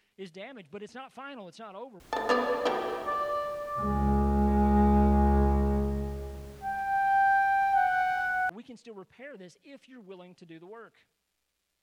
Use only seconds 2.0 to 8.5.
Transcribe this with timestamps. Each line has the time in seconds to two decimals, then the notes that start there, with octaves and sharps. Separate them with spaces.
2.13 A3 A5
2.29 B3 C#5 D5
2.65 F#3 A3 G4
3.07 D5
3.79 C#2 G#3
6.63 G5
7.75 F#5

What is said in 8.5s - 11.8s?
We can still repair this if you're willing to do the work.